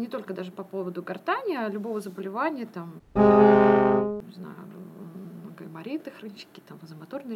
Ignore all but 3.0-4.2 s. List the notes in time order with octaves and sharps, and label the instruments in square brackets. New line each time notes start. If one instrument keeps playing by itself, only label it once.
[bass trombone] C3 [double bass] G#3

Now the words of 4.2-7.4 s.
не знаю, гаймориты хронические, там, вазомоторный